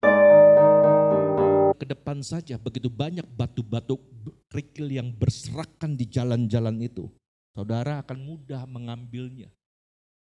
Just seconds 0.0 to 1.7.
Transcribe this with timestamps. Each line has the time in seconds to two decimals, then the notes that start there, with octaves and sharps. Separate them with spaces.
0.03 G#2 D5
0.30 D#3
0.57 D#3
0.83 D#3
1.10 G2
1.37 G2